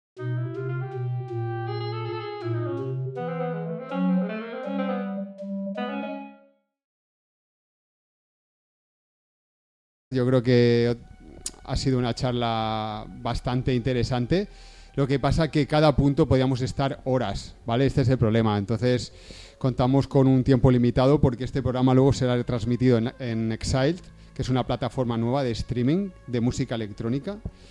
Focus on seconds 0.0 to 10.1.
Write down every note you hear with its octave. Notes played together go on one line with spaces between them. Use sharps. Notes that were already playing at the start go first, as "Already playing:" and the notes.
B2 D#4
E4
C3 F4
F4
G4
B2
A#2
G#4
G#4
A4
G#4
A4
G#4
A#2 E4
D#4
C#4
C3
E3 B3
C4
B3
G#3
A3
C4
F#3 C#4
C4
G#3
A3
A#3
C4
G3 C#4
C4
B3
G3
G#3 B3
C#4
C#4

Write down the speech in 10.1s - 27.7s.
Yo creo que ha sido una charla bastante interesante. Lo que pasa que cada punto podíamos estar horas, ¿vale? Este es el problema. Entonces, contamos con un tiempo limitado porque este programa luego será retransmitido en, en Exiled, que es una plataforma nueva de streaming de música electrónica.